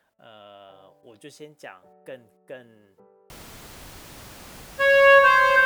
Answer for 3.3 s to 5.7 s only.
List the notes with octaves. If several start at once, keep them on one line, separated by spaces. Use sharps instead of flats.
C#5
C5